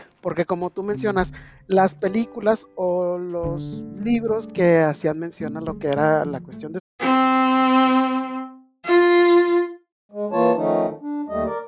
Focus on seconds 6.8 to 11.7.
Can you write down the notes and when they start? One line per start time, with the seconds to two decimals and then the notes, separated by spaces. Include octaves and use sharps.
7.00 C4
8.85 F4
10.12 G#3
10.32 E3 A#3 F4 C#5 A5
10.56 D#3 F3 A3 C#4 D#4
11.01 D4
11.28 D#2 G3 A3 D#5
11.45 A#4 D5